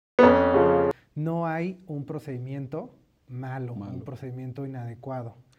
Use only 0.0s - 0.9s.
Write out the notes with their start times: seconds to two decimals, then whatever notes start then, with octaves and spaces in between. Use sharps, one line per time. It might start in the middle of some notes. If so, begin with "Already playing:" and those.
0.19 B3
0.23 F2 C#4
0.54 C#3 F3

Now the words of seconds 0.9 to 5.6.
No hay un procedimiento malo, un procedimiento inadecuado.